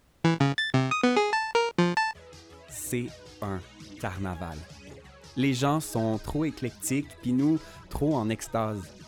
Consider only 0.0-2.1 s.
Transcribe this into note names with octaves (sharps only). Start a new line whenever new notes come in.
E3
C#3
A6
C3
D#6
B3
G#4
A5
A#4
F3
A5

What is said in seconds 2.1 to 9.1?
C'est un carnaval. Les gens sont trop éclectiques, puis nous, trop en extase.